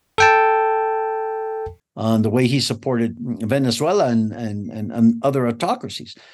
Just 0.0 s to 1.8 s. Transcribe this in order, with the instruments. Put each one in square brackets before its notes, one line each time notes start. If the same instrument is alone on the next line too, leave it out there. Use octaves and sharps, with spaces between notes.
[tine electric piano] A4 G5 A5